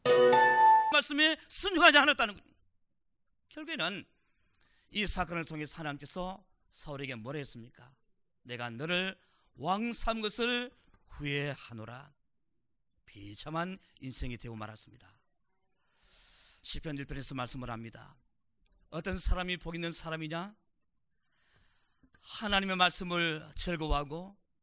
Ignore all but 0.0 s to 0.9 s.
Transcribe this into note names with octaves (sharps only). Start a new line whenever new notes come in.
B3 F#4
A5